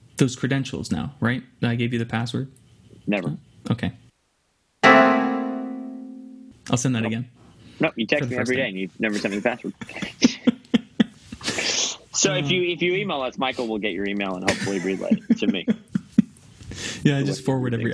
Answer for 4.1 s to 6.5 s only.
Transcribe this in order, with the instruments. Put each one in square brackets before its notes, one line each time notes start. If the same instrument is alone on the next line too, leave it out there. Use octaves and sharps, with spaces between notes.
[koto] A3 A#3 C4 E4 F#4 G#4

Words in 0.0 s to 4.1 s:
those credentials now, right? I gave you the password. Never. Oh, okay,